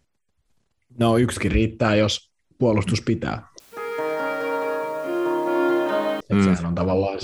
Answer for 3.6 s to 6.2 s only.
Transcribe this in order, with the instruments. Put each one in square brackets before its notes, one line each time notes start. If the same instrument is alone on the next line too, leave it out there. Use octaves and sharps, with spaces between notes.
[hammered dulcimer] G#4 [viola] A#4
[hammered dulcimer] D#3
C#4
D#3
G#4
D#3
[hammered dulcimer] C#4 [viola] F4
[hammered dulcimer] D#3
[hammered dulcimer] C#4 [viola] F4
[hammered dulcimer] D#3
[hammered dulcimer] G#3 [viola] D#4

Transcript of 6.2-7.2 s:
Mm. Sehän on tavallaan,